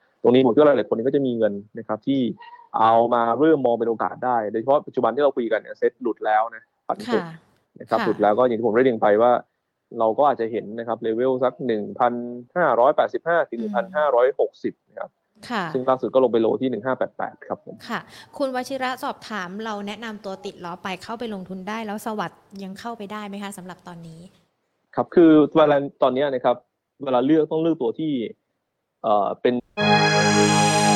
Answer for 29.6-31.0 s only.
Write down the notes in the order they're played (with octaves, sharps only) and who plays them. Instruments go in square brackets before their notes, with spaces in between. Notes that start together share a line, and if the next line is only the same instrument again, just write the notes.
[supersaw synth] G#2 D#3 G#3 G#5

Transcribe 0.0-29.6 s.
ตรงนี้ผมคิดว่าหลายๆคนก็จะมีเงินนะครับที่เอามาเริ่มมองเป็นโอกาสได้ โดยเฉพาะปัจจุบันที่เราคุยกันเนี่ยเซ็ตหลุดแล้วนะพันหกค่ะนะครับค่ะสุดแล้วก็อย่างที่ผมได้เรียนไปว่าเราก็อาจจะเห็นนะครับเลเวลสักหนึ่งพันห้าร้อยแปดสิบห้าถึงหนึ่งพันห้าร้อยหกสิบนะครับค่ะซึ่งล่าสุดก็ลงไปโลที่หนึ่งห้าแปดแปดครับผมค่ะคุณวชิระสอบถามเราแนะนำตัวติดล้อไปเข้าไปลงทุนได้แล้วสวัสด์ยังเข้าไปได้ไหมคะสำหรับตอนนี้ครับคือเวลาตอนเนี้ยนะครับเวลาเลือกต้องเลือกตัวที่เอ่อเป็น